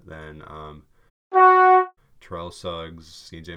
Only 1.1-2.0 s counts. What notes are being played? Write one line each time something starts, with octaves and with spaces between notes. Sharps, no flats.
F#4